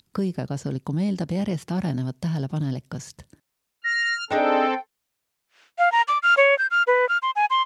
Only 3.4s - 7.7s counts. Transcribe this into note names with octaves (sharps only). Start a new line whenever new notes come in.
F6 A#6
C4 D4 D#4 G#4 A4 G5
F5
A#5
D6
F6
C#5
G6
F6
B4
F6
C6
G#5
C6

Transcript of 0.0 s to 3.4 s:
kõige kasulikum eeldab järjest arenevat tähelepanelikkust,